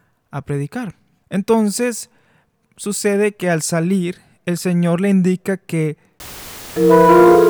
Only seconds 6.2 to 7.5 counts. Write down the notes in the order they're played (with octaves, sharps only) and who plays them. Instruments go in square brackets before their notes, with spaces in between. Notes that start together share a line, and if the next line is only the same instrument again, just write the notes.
[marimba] F3 E4 A#4
[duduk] B4 [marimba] E5 B5
[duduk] F4 [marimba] A#4 B4
[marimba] G#4 A4